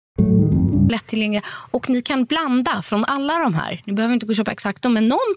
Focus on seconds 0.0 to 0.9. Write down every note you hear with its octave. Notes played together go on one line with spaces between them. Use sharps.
A2 F#3 A3
D#3 G#3
G1 F2
C2 G2 C#3 D4